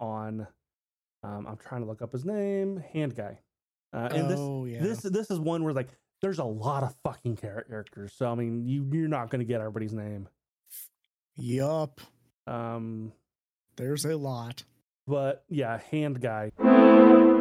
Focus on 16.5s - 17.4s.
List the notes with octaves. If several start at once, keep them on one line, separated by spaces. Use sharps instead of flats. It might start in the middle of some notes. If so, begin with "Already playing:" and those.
A3 B3 C4 E4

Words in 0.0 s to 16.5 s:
on. Um, I'm trying to look up his name, Hand Guy, uh, and oh, this yeah. this this is one where like there's a lot of fucking char- characters. So I mean, you you're not going to get everybody's name. Yup. Um, There's a lot. but yeah, hand guy